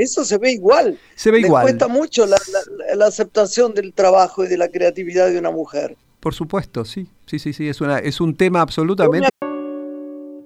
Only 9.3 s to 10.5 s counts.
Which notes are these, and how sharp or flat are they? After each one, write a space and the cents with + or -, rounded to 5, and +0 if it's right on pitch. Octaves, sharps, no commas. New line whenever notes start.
D4 +0 F#4 +10 C#5 +0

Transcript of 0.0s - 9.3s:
Eso se ve igual. Se ve igual. cuesta mucho la, la aceptación del trabajo y de la creatividad de una mujer. Por supuesto, sí, sí, sí, sí, es una, es un tema absolutamente.